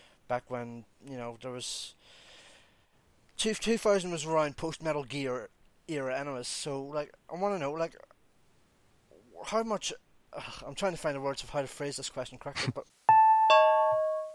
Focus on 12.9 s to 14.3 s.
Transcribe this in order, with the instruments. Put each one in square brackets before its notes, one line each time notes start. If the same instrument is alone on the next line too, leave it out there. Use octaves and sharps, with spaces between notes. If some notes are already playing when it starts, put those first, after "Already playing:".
[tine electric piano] A5
[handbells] D#5 C#6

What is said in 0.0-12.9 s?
back when you know there was 2000 was around post Metal Gear era, anyways. So like, I want to know like how much. Uh, I'm trying to find the words of how to phrase this question correctly, but,